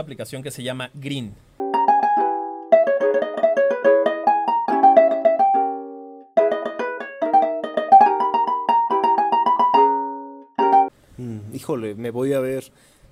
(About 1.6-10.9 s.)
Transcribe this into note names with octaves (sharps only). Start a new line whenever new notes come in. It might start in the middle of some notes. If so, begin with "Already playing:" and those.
Already playing: C#4 G4 B4
A#5
G#5
G#5
E4 G4 B4
E5
C#5
D#4 G#4 B4 C#5
C#5
D#5
D#5
E5
C#5
B4
E4 G#4 B4 C#5
D#5
G#5
A#5
C#4 E4 G4 A#4 G#5
G5
E5
E5
E5
G5
C#4 G4 A#4
E4 G#4 B4 E5
D#5
D#5
B4
C#5
D#4 A#4 E5
G5
E5
D#5
D#5
G5
G#5
D#4 G4 A#4 A#5
B5
A#5
B5
A#5
E4 G4 B4 B5
A#5
G#5
A#5
B5
B5
C#4 G#4 B4 A#5
C#4 G4 A#4 A#5
G5